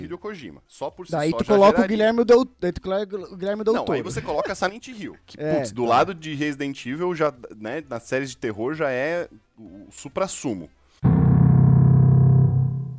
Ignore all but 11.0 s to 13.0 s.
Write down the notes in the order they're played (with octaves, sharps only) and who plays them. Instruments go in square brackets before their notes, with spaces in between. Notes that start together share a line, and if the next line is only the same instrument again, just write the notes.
[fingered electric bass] C3 E3 A3